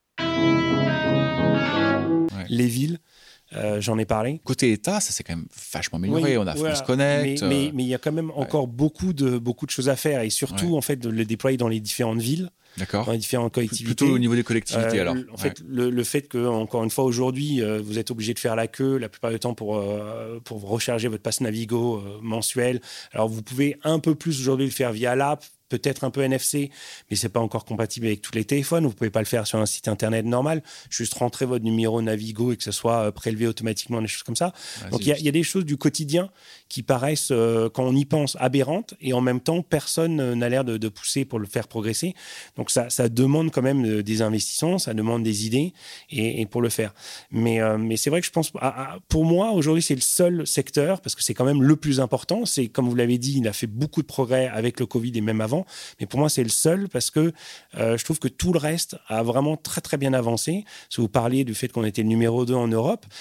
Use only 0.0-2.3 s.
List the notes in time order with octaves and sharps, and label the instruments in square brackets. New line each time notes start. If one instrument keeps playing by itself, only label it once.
[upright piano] F1 [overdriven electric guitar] E4
[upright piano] E2 C#3 E3 G#3
F1
E2 C#3 E3 G#3
[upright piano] F1 [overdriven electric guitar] D#4
[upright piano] E2 C#3 E3 G#3
F1
E2 C#3 E3 G#3
[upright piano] G#1 [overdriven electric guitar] C#4
[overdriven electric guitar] D4
[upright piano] G#2 E3 [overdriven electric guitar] C#4
[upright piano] G#1
E3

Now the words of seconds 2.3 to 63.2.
les villes. Euh, j'en ai parlé. Côté État, ça s'est quand même vachement amélioré. on a France Connect. Mais, il y a quand même encore beaucoup, de, beaucoup de choses à faire et surtout, en fait, de le déployer dans les différentes villes. D'accord. Dans les différentes collectivités. Plutôt au niveau des collectivités, euh, alors. En fait, le, fait que, encore une fois, aujourd'hui, euh, vous êtes obligé de faire la queue la plupart du temps pour, pour recharger votre passe Navigo mensuel. Alors, vous pouvez un peu plus aujourd'hui le faire via l'app peut-être un peu NFC, mais c'est pas encore compatible avec tous les téléphones. Vous pouvez pas le faire sur un site internet normal. Juste rentrer votre numéro Navigo et que ce soit euh, prélevé automatiquement, des choses comme ça. Donc il y, a des choses du quotidien qui paraissent, euh, quand on y pense, aberrantes et en même temps, personne euh, n'a l'air de, pousser pour le faire progresser. Donc ça, ça demande quand même des investissements, ça demande des idées et, pour le faire. Mais, mais c'est vrai que je pense, pour moi, aujourd'hui, c'est le seul secteur, parce que c'est quand même le plus important. C'est, comme vous l'avez dit, il a fait beaucoup de progrès avec le Covid et même avant mais pour moi, c'est le seul parce que euh, je trouve que tout le reste a vraiment très, très bien avancé. Si vous parliez du fait qu'on était le numéro 2 en Europe,